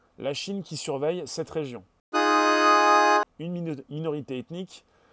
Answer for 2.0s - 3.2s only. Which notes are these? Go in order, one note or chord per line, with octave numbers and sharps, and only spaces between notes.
D#4 F4 G#4 D#6 F#6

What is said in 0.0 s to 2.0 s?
la Chine qui surveille cette région.